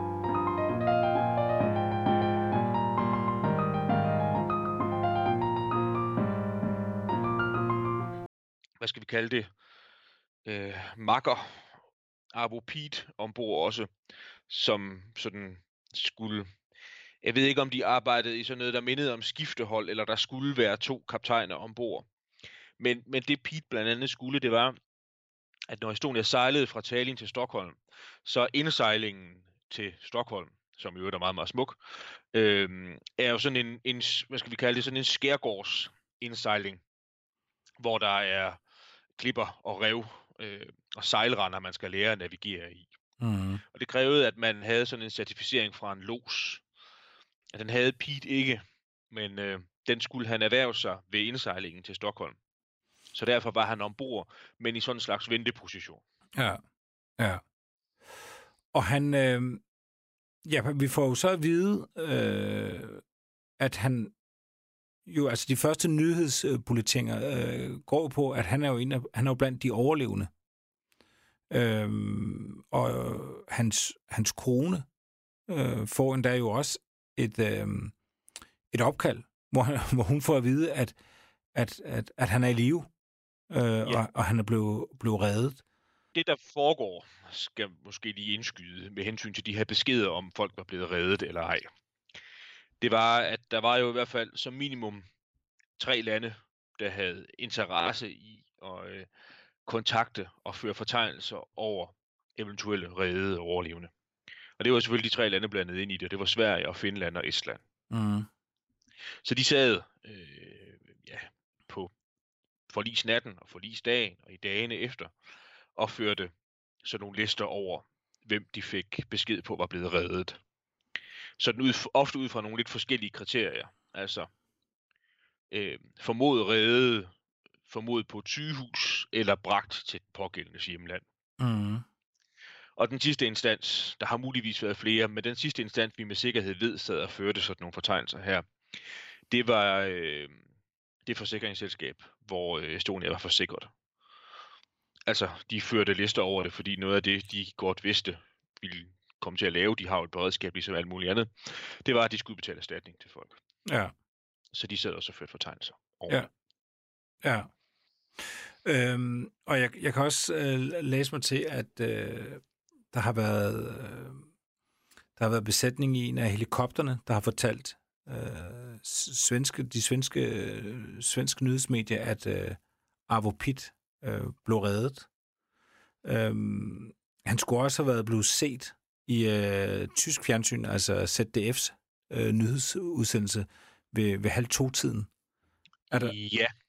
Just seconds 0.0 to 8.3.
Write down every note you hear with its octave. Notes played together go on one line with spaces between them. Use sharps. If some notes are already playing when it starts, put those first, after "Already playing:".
Already playing: G2 F3 G#5
F3 A#5
G2
D#6
C6
D#5
A#2 F3 D#5
D#5
F5
D#5
G5
A#2 F3 G#5
D5
D#5
G#2 F3 D#5
G5
G5
G#2 F3 G5
G5
G5
A#2 G3 G#5
A#5
A#2 G3 C6
C6
C6
G#2 D#3 G3 A#5
D#6
G5
G#2 D#3 G3 F5
D#5
G#5
G#2 F3 A#5
D#6
D#6
G#2 F3 C6
G5
F5
G5
A#2 F3 G5
A#5
A#5
A#2 F3 D#6
D6
G#2 G3
G#2 G3
A#2 F3 A#5
D6
F6
A#2 F3 D#6
C6
D6
F3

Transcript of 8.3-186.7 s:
hvad skal vi kalde det, øh, makker, Arvo Pete, ombord også, som sådan skulle Jeg ved ikke, om de arbejdede i sådan noget, der mindede om skiftehold, eller der skulle være to kaptajner ombord. Men, men det Pete blandt andet skulle, det var, at når Estonia sejlede fra Tallinn til Stockholm, så indsejlingen til Stockholm, som jo er meget, meget smuk, øh, er jo sådan en, en, hvad skal vi kalde det, sådan en skærgårds indsejling, hvor der er klipper og rev øh, og sejlrender, man skal lære at navigere i. Mm. Og det krævede, at man havde sådan en certificering fra en los. At den havde Pete ikke, men øh, den skulle han erhverve sig ved indsejlingen til Stockholm. Så derfor var han ombord, men i sådan en slags venteposition. Ja, ja. Og han, øh, ja, vi får jo så at vide, øh, at han jo, altså de første nyhedsbulletiner øh, går på, at han er jo en af, han er jo blandt de overlevende. Øhm, og hans, hans kone øh, får endda jo også et, øh, et opkald, hvor, han, hvor hun får at vide, at, at, at, at han er i live, øh, ja. og, og han er blevet, blevet reddet. Det, der foregår, skal måske lige indskyde med hensyn til de her beskeder om folk var blevet reddet eller ej. Det var, at der var jo i hvert fald som minimum tre lande, der havde interesse i at øh, kontakte og føre fortegnelser over eventuelle reddede overlevende. Og det var selvfølgelig de tre lande blandet ind i det. Det var Sverige og Finland og Estland. Mm. Så de sad øh, ja, på forlisnatten og forlisdagen og i dagene efter og førte sådan nogle lister over, hvem de fik besked på var blevet reddet. Så den ud, ofte ud fra nogle lidt forskellige kriterier. Altså øh, formodet reddet, formodet på et sygehus eller bragt til et pågældende hjemland. Mm. Og den sidste instans, der har muligvis været flere, men den sidste instans, vi med sikkerhed ved, sad og førte sådan nogle fortegnelser her, det var øh, det forsikringsselskab, hvor øh, Estonia var forsikret. Altså, de førte lister over det, fordi noget af det, de godt vidste, ville komme til at lave, de har jo et beredskab ligesom alt muligt andet, det var, at de skulle betale erstatning til folk. Ja. Så de sad også og førte fortegnelser over Ja. det. Ja. Øhm, og jeg, jeg kan også øh, læse mig til, at øh, der har været øh, der har været besætning i en af helikopterne, der har fortalt øh, svenske, de svenske, øh, svenske nyhedsmedier, at øh, Arvo Pitt øh, blev reddet. Øhm, han skulle også have været blevet set i øh, tysk fjernsyn, altså ZDF's øh, nyhedsudsendelse ved, ved halv to-tiden. Er der, Ja,